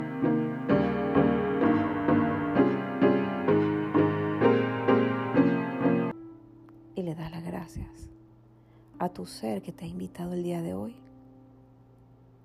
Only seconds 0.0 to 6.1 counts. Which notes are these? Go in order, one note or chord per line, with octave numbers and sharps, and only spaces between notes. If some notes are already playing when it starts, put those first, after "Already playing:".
Already playing: C3 D#3 A#3
C3 D#3 A#3
D#2 C#3 G3 A#3
D#2 C#3 G3 A#3
G#1 G2 D#3 A#3
G#1 G2 D#3 A#3
C3 G3 C#4 F4 G#4
C3 G3 C#4 F4 G#4
G#2 D#3 G#3
G#2 D#3 G#3
A#2 G#3 C4 G4 A#4
A#2 G#3 C4 G4 A#4
C3 F3 A#3 C#4
C3 F3 A#3 C#4